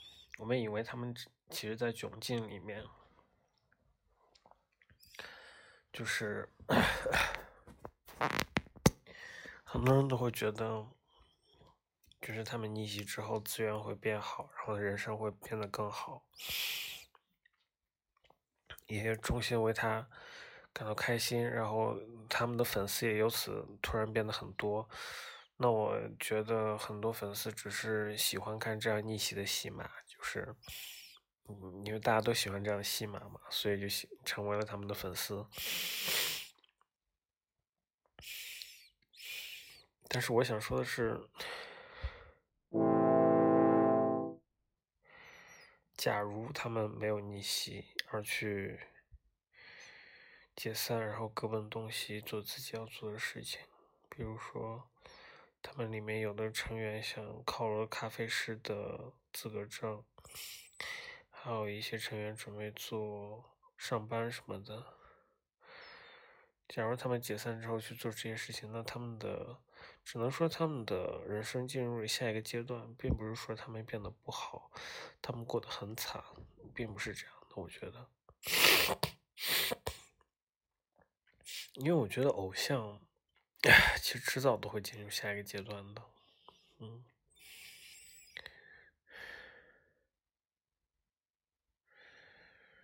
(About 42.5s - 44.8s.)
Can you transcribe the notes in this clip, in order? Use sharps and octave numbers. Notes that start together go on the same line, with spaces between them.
A2 C3 E3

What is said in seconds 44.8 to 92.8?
假如他们没有逆袭，而去解散，然后各奔东西做自己要做的事情，比如说，他们里面有的成员想考了咖啡师的资格证，还有一些成员准备做。上班什么的，假如他们解散之后去做这些事情，那他们的只能说他们的人生进入了下一个阶段，并不是说他们变得不好，他们过得很惨，并不是这样的，我觉得。因为我觉得偶像其实迟早都会进入下一个阶段的，嗯。